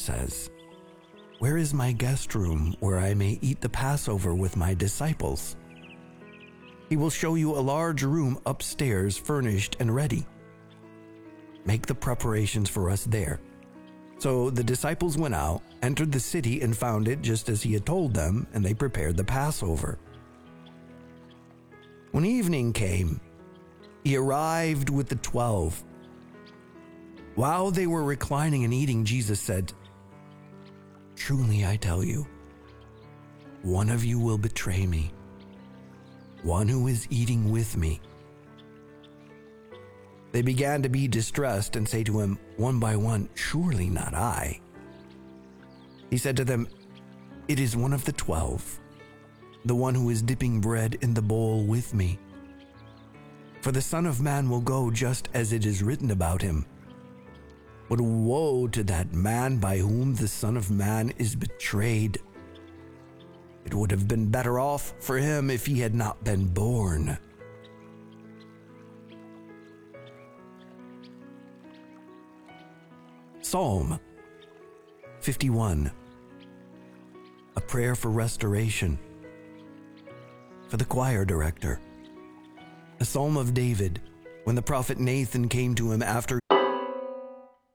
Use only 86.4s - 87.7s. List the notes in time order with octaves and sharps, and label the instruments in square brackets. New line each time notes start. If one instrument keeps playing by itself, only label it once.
[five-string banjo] B3 C4 C#5 [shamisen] G4 B5